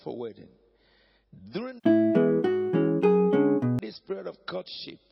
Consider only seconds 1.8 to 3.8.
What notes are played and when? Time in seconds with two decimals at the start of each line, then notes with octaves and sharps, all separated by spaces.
1.85 A2 E4
2.15 E3 G#3 B3
2.44 G#2 F#4
2.73 E3 G#3 C#4
3.02 F#2 G#4
3.33 D3 G#3 C#4
3.62 B2